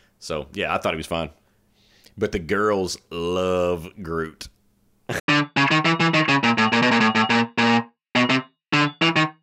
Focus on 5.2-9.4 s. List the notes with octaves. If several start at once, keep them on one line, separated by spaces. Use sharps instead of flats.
D3
C#3
D#3
E3
E3
D#3
C#3
A#2
A2
A#2
B2
A#2
A2
A2
A#2
A#2
B2
C3
D3
E3
D#3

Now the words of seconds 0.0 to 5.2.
So yeah, I thought he was fine. But the girls love Groot.